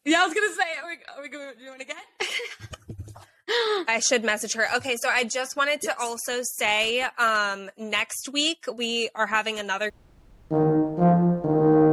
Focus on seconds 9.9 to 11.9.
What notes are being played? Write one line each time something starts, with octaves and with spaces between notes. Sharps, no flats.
D#3
F3
D#3